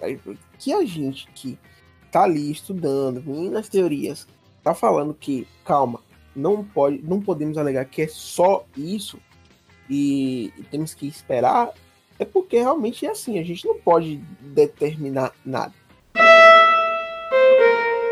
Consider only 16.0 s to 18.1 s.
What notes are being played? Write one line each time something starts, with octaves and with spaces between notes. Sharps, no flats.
E5
C5
A#4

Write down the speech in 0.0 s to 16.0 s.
Que a gente que tá ali estudando, vindo nas teorias, tá falando que, calma, não pode, não podemos alegar que é só isso e temos que esperar, é porque realmente é assim, a gente não pode determinar nada.